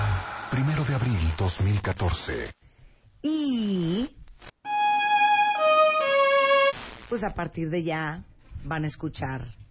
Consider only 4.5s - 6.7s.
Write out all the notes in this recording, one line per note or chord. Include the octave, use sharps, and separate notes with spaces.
G#5
D#5
C#5